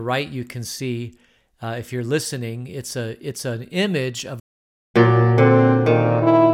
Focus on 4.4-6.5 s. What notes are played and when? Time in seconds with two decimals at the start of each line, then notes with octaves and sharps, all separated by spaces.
4.96 A#2 F#3 D5
5.38 D3 C4
5.86 A#2 D#3
6.23 E4